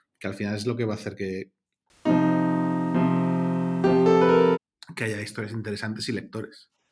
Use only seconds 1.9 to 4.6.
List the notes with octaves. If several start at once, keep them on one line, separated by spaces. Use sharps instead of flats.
C3 F3 D#4
C3 F3
C3 F3 G4
A4
B4
A#4